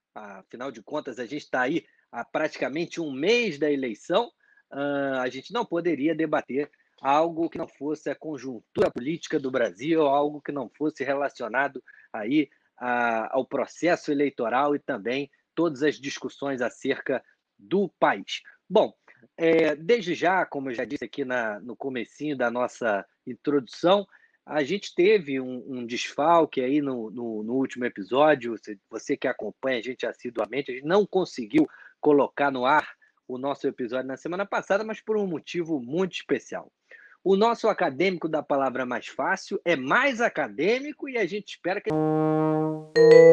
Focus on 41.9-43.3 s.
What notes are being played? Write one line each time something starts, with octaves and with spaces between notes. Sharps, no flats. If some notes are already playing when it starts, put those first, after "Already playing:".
Already playing: D#3
E3 A#4
B4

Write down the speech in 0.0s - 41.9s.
afinal de contas, a gente está aí há praticamente um mês da eleição, uh, a gente não poderia debater algo que não fosse a conjuntura política do Brasil, algo que não fosse relacionado aí a, ao processo eleitoral e também todas as discussões acerca do país. Bom, é, desde já, como eu já disse aqui na, no comecinho da nossa introdução, a gente teve um, um desfalque aí no, no, no, último episódio. Você, você que acompanha a gente assiduamente, a gente não conseguiu colocar no ar o nosso episódio na semana passada, mas por um motivo muito especial. O nosso acadêmico da palavra mais fácil é mais acadêmico e a gente espera que